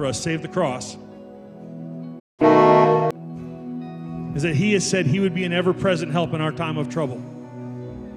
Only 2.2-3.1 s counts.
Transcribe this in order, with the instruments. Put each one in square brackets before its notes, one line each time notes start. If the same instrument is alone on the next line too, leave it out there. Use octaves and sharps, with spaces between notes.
[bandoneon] B2 A3 [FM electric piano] D#3 [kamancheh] A#3